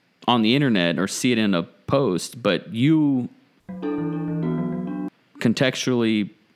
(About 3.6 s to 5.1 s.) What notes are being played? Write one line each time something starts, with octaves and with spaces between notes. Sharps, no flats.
F#3
D4 E4 A4
E3
D4
E3
B3 F#4
F#3
F#3
D4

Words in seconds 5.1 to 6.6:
contextually